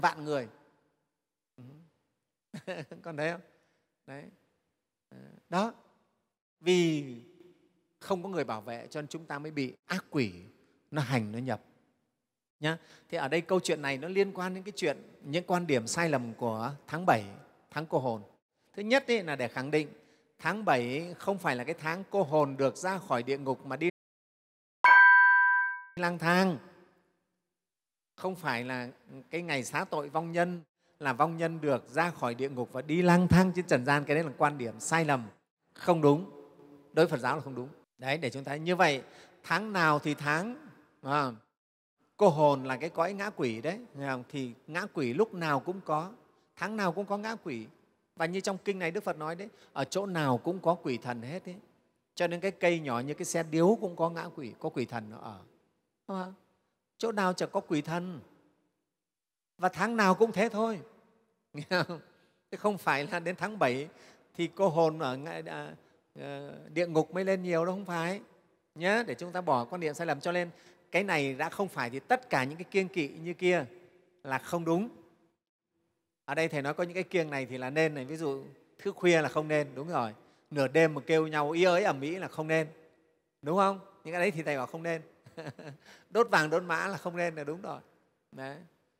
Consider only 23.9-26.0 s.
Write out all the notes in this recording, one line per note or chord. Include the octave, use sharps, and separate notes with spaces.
B5 G6 C#7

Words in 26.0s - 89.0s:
lang thang. Không phải là cái ngày xá tội vong nhân là vong nhân được ra khỏi địa ngục và đi lang thang trên trần gian cái đấy là quan điểm sai lầm. Không đúng. Đối với phật giáo là không đúng. Đấy để chúng ta như vậy tháng nào thì tháng à, cô hồn là cái cõi ngã quỷ đấy thì ngã quỷ lúc nào cũng có tháng nào cũng có ngã quỷ. Và như trong kinh này đức phật nói đấy ở chỗ nào cũng có quỷ thần hết đấy cho nên cái cây nhỏ như cái xe điếu cũng có ngã quỷ có quỷ thần nó ở. Không? chỗ nào chẳng có quỷ thần. Và tháng nào cũng thế thôi. Nghe không? Thế không phải là đến tháng 7 thì cô hồn ở à, à, địa ngục mới lên nhiều đâu không phải. Nhé để chúng ta bỏ quan niệm sai lầm cho nên cái này đã không phải thì tất cả những cái kiêng kỵ như kia là không đúng. Ở đây thầy nói có những cái kiêng này thì là nên này. Ví dụ thức khuya là không nên đúng rồi nửa đêm mà kêu nhau, ý ới ẩm mỹ là không nên. Đúng không? Những cái đấy thì thầy bảo không nên. Đốt vàng, đốt mã là không nên là đúng rồi. Đấy.